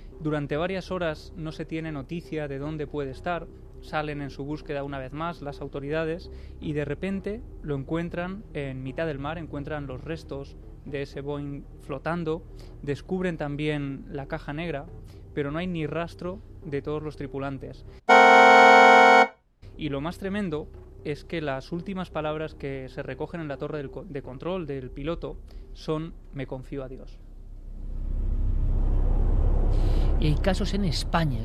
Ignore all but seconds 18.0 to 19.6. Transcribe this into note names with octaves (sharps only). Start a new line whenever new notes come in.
A3 C4 A#4 F#5